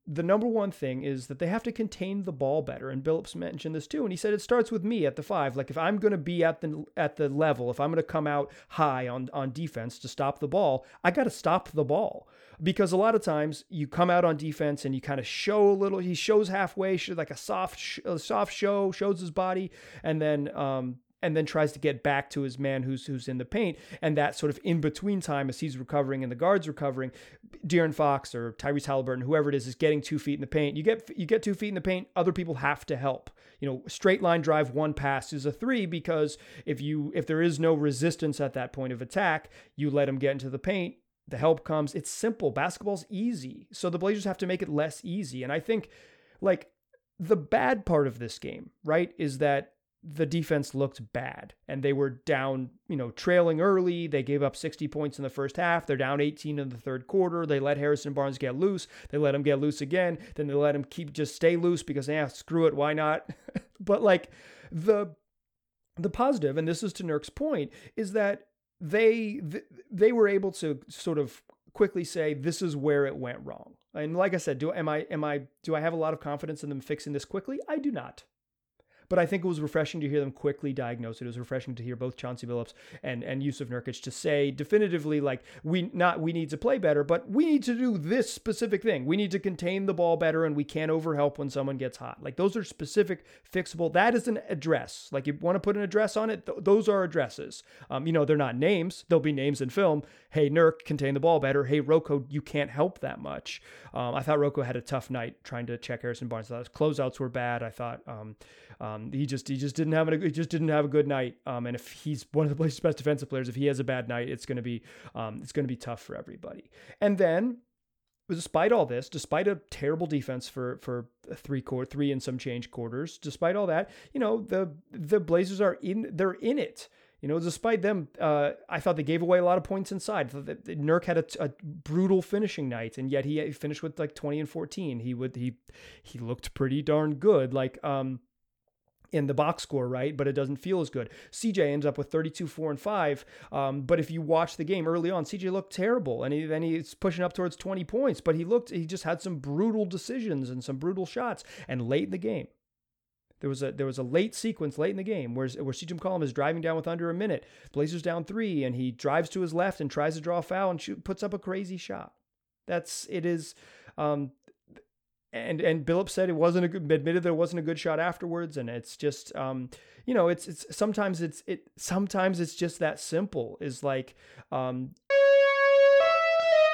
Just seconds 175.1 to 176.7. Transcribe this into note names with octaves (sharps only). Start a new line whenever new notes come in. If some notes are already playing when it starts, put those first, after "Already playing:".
Already playing: C#5
E5
E5
D#5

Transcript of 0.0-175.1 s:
the number one thing is that they have to contain the ball better. And Billups mentioned this too. And he said it starts with me at the five. Like if I'm going to be at the at the level, if I'm going to come out high on on defense to stop the ball, I got to stop the ball because a lot of times you come out on defense and you kind of show a little. He shows halfway, like a soft a soft show, shows his body, and then um, and then tries to get back to his man who's who's in the paint. And that sort of in between time as he's recovering and the guard's recovering, De'Aaron Fox or Tyrese Haliburton, whoever it is, is getting two feet in the paint. You get you get two feet in the paint, other people have to help. You know, straight line drive, one pass is a three because if you if there is no resistance at that point of attack, you let him get into the paint. The help comes. It's simple. Basketball's easy. So the Blazers have to make it less easy. And I think like the bad part of this game, right, is that the defense looked bad and they were down, you know, trailing early. They gave up 60 points in the first half. They're down 18 in the third quarter. They let Harrison Barnes get loose. They let him get loose again. Then they let him keep just stay loose because, yeah, screw it. Why not? but like the, the positive, and this is to Nurk's point, is that they, they were able to sort of quickly say this is where it went wrong. And like I said, do am I am I do I have a lot of confidence in them fixing this quickly? I do not. But I think it was refreshing to hear them quickly diagnose it. It was refreshing to hear both Chauncey Billups and and Jusuf Nurkic to say definitively like we not we need to play better, but we need to do this specific thing. We need to contain the ball better, and we can't overhelp when someone gets hot. Like those are specific, fixable. That is an address. Like you want to put an address on it. Th- those are addresses. Um, you know they're not names. There'll be names in film. Hey Nurk, contain the ball better. Hey Roko, you can't help that much. Um, I thought Roko had a tough night trying to check Harrison Barnes. His closeouts were bad. I thought um, um um, he just he just didn't have a he just didn't have a good night. Um, and if he's one of the Blazers' best defensive players, if he has a bad night, it's going to be um, it's going to be tough for everybody. And then despite all this, despite a terrible defense for for three quarter three and some change quarters, despite all that, you know the the Blazers are in they're in it. You know, despite them, uh, I thought they gave away a lot of points inside. Nurk had a, brutal finishing night, and yet he finished with like 20 and 14. He would he he looked pretty darn good. Like um, in the box score, right? But it doesn't feel as good. CJ ends up with 32, 4, and 5. Um, but if you watch the game early on, CJ looked terrible. And he, then he's pushing up towards 20 points. But he looked, he just had some brutal decisions and some brutal shots. And late in the game, there was a there was a late sequence late in the game where where CJ McCollum is driving down with under a minute. Blazers down three, and he drives to his left and tries to draw a foul and shoot, puts up a crazy shot. That's it is um, and and Billups said it wasn't a good admitted it wasn't a good shot afterwards and it's just um you know it's it's sometimes it's it sometimes it's just that simple is like um